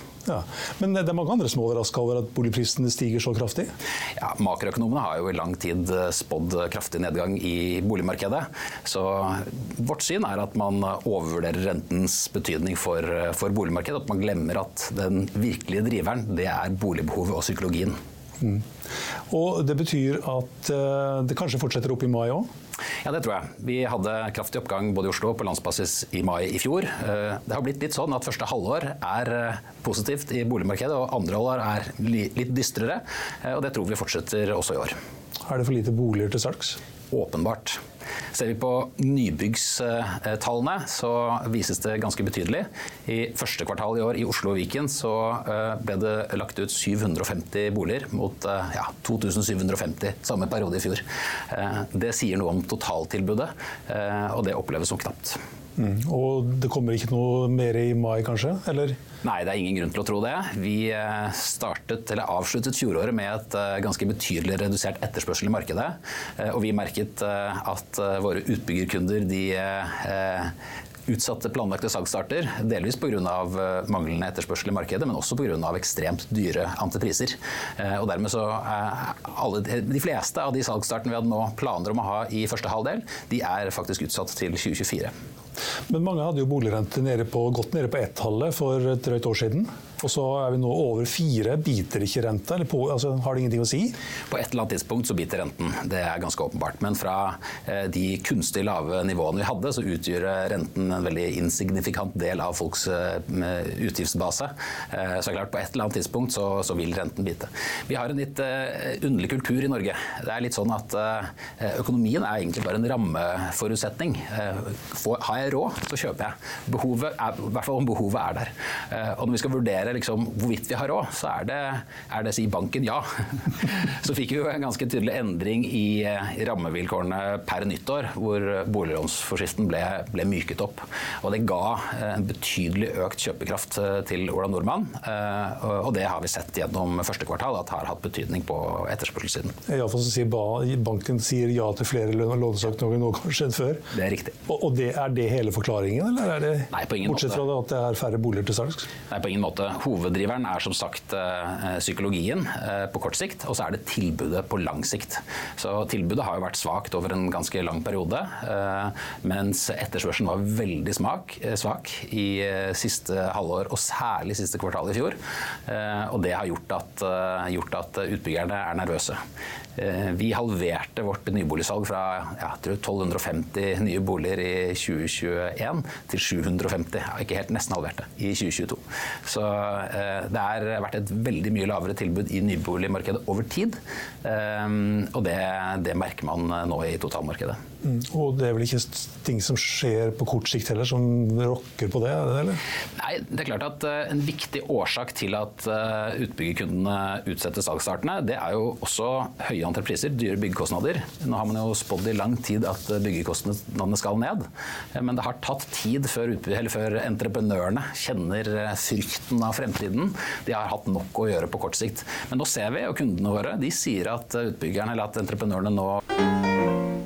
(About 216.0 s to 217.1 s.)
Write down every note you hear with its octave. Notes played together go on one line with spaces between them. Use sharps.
G4
G2 G#4
A#4
F3 A#3 C#4
C5